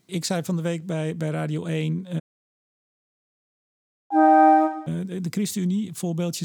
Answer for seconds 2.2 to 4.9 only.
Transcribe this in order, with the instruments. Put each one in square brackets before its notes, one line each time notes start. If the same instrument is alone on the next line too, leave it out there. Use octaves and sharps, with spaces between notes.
[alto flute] D#4 [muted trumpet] G5